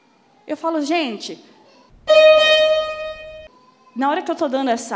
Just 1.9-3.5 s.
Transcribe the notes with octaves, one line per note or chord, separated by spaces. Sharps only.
D#5
D#5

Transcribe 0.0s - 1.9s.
eu falo, gente,